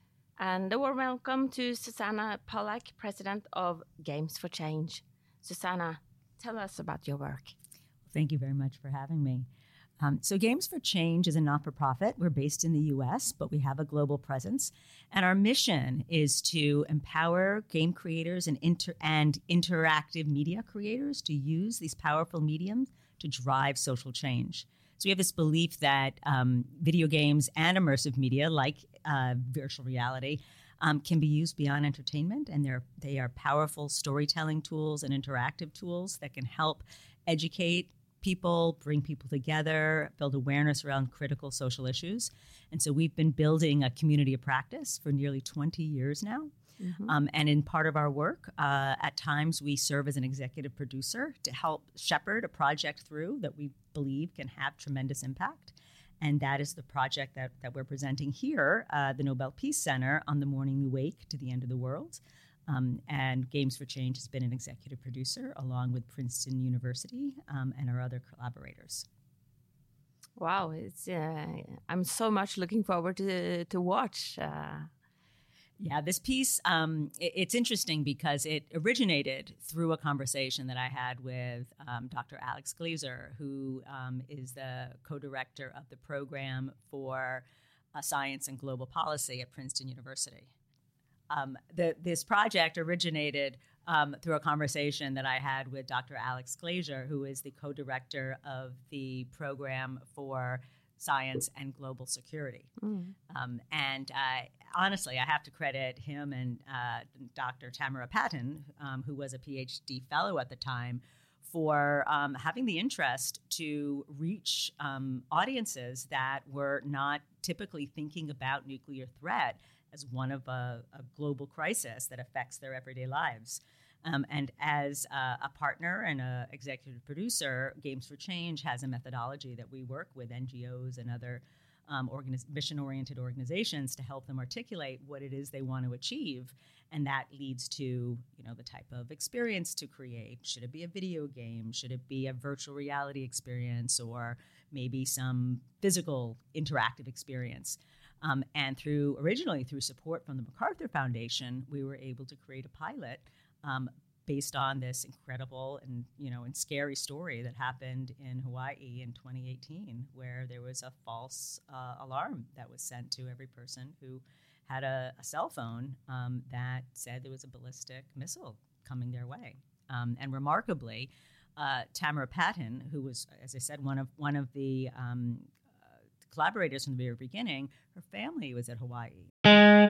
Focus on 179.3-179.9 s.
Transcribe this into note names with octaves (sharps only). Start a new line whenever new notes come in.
G#3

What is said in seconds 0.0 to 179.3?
and a warm welcome to Susanna Pollack, President of Games for Change. Susanna, tell us about your work. Thank you very much for having me. Um, so, Games for Change is a not for profit. We're based in the US, but we have a global presence. And our mission is to empower game creators and, inter- and interactive media creators to use these powerful mediums to drive social change. So, we have this belief that um, video games and immersive media, like uh, virtual reality, um, can be used beyond entertainment, and they're they are powerful storytelling tools and interactive tools that can help educate people, bring people together, build awareness around critical social issues. And so we've been building a community of practice for nearly 20 years now. Mm-hmm. Um, and in part of our work, uh, at times we serve as an executive producer to help shepherd a project through that we believe can have tremendous impact. And that is the project that, that we're presenting here, uh, the Nobel Peace Center, on the morning we wake to the end of the world. Um, and Games for Change has been an executive producer along with Princeton University um, and our other collaborators. Wow, it's uh, I'm so much looking forward to to watch. Uh, yeah, this piece um, it, it's interesting because it originated through a conversation that I had with um, Dr. Alex Glaser, who um, is the co-director of the program for uh, science and global policy at Princeton University. Um, the, this project originated um, through a conversation that I had with Dr. Alex Glaser, who is the co director of the program for science and global security. Mm. Um, and uh, honestly, I have to credit him and uh, Dr. Tamara Patton, um, who was a PhD fellow at the time, for um, having the interest to reach um, audiences that were not typically thinking about nuclear threat as one of a, a global crisis that affects their everyday lives. Um, and as uh, a partner and an executive producer, Games for Change has a methodology that we work with NGOs and other um, organiz- mission-oriented organizations to help them articulate what it is they want to achieve, and that leads to you know the type of experience to create. Should it be a video game? Should it be a virtual reality experience, or maybe some physical interactive experience? Um, and through originally through support from the MacArthur Foundation, we were able to create a pilot um, based on this incredible and you know and scary story that happened in Hawaii in 2018, where there was a false uh, alarm that was sent to every person who had a, a cell phone um, that said there was a ballistic missile coming their way. Um, and remarkably, uh, Tamara Patton, who was, as I said, one of one of the um, collaborators from the very beginning, her family was at Hawaii.